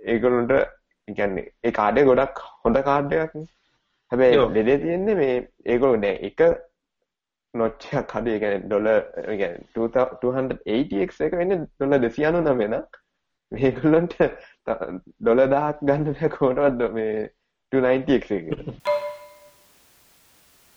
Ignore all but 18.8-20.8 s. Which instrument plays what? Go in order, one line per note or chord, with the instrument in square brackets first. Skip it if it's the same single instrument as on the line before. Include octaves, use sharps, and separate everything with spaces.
[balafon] D5 B5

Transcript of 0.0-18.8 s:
ඒගොල්ලන්ට කියන්නේ ඒ කාඩ් එක ගොඩක් හොඳ කාඩ් එකක් නේ. හැබැයි ලෙඩේ තියෙන්නේ මේ ඒගොල්ලෝ දැන් එක නොච් එකක් හදේ ඒ ඒ කියන්නේ 280x එක වෙන්නේ ඩොලර් 299 නම් මේගොල්ලන්ට ඩොලර් 1000ක් ගන්න කොහොමද මේ 290x එක.